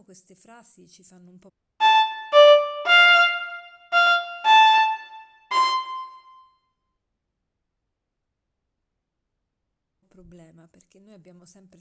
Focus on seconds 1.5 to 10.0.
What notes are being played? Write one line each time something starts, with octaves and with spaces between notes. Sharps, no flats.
A5
D5
F5
F5
A5
C6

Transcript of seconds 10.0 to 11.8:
problema perché noi abbiamo sempre